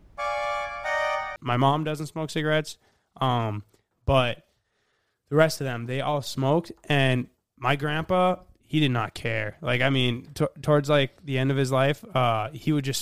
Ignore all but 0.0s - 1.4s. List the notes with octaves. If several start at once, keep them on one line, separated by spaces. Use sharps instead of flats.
D5 F5 G#5 C#6 D6
D5 D#5 F#5 G5 A#5 D6